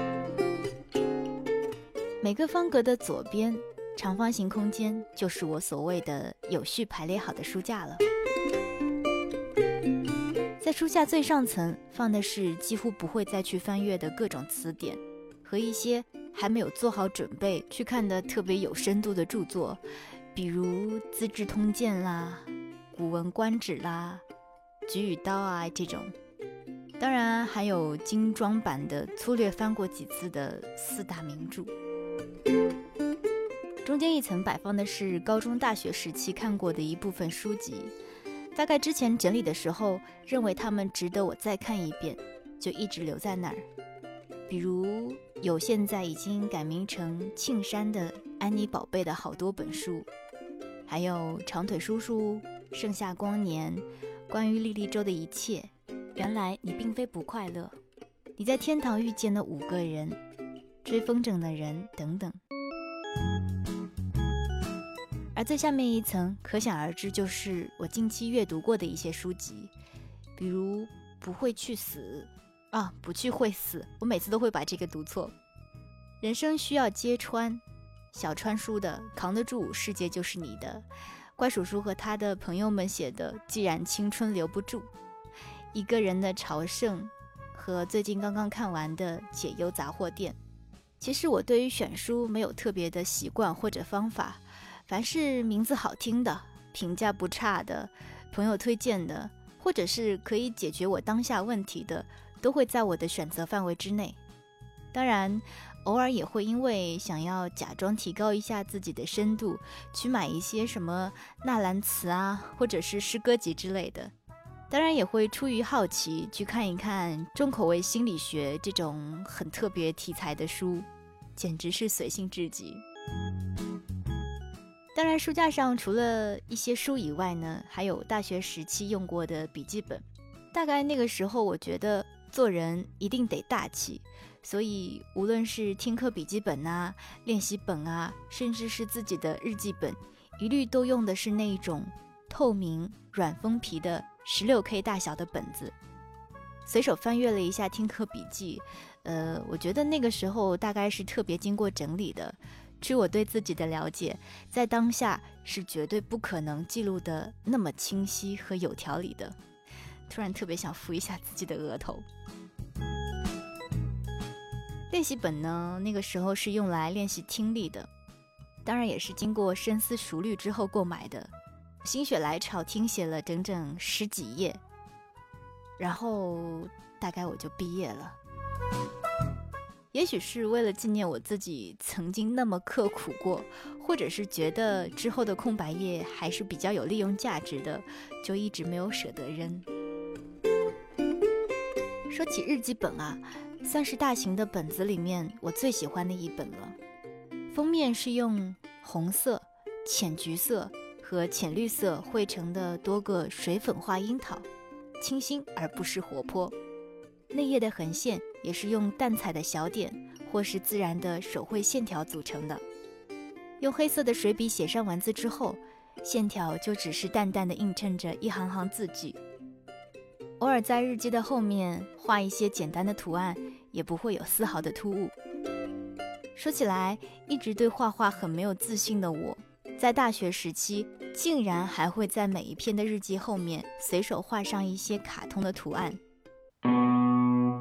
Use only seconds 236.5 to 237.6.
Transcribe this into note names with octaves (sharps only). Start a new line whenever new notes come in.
B2 B3